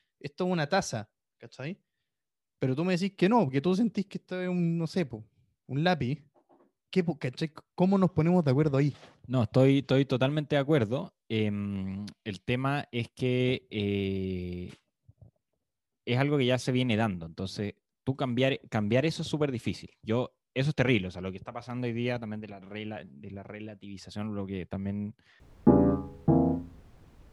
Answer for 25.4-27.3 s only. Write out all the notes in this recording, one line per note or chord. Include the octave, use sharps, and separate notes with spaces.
E2 C#3 G3 D4
F2 E3 A#3 E4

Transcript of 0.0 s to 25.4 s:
Esto es una taza, ¿cachai? Pero tú me decís que no, que tú sentís que esto es un, no sé, po, un lápiz. ¿Qué, po- cachai? ¿Cómo nos ponemos de acuerdo ahí? No, estoy, estoy totalmente de acuerdo. Em, el tema es que eh, es algo que ya se viene dando. Entonces, tú cambiar, cambiar eso es súper difícil. Yo, eso es terrible. O sea, lo que está pasando hoy día también de la, rela- de la relativización, lo que también